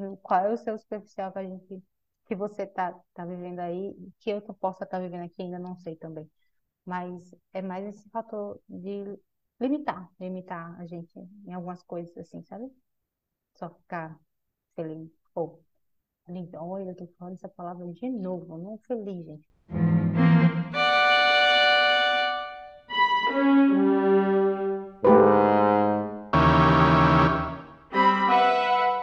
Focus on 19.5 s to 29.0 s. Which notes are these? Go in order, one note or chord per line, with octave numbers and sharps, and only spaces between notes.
E2 G#2 F3
E3 F3 A#3 C4
D5 F#5
B5
C#4
G3
G#2 A3 G4 B4
D#2 C#3 E3 A#3 C#4 G4
G3 C4 B5
B4 E5 F#5